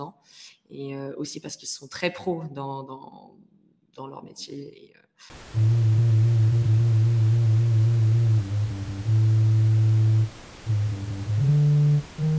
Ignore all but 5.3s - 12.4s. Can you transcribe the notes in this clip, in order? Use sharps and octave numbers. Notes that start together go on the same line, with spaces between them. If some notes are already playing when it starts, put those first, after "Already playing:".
A2
A#2
A2
A#2
A2
A#2
A2
A#2
A2
A#2
A2
A#2
A2
A#2
A2
A#2
A2
A#2
A2
A#2
A2
G2
G#2
G2
G2
A2
A2
G#2
G2
G2
G#2
C#3
D3
D#3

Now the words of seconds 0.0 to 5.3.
ans, et aussi parce qu'ils sont très pros dans, dans, dans leur métier. Et,